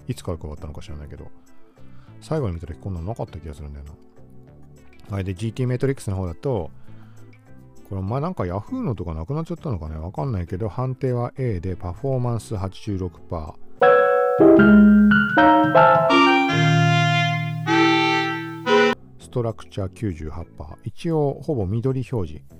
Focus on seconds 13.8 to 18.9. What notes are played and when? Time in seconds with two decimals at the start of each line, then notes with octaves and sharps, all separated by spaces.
13.82 B4 C#5 F#5 E6 G#6
14.40 E4 G4 G#4 D#5
14.58 C2 G#3 F6 G6
15.11 F6 F#6
15.37 D#4 C#5 F5 A#5 E6 G6
15.75 C5 E5 G#5 A5 E6 F6
16.10 C#4 F4 A#4 D6
16.26 G5
16.49 A#2 D#3 F4
17.68 E4 G4 A4
18.67 A#3 C4 G#4 B4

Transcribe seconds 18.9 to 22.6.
ストラクチャー98%。一応ほぼ緑表示。